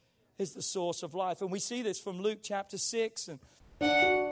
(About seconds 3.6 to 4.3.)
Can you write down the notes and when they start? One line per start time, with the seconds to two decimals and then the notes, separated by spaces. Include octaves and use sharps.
3.81 D4 F#5
4.02 F#4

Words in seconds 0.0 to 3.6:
is the source of life. And we see this from Luke chapter 6 and